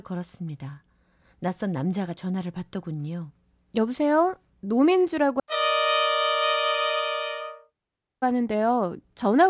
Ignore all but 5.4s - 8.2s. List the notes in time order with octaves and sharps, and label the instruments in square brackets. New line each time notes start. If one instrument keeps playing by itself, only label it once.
[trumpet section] A#4 D5 D#5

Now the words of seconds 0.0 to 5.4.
걸었습니다. 낯선 남자가 전화를 받더군요. 여보세요? 노민주라고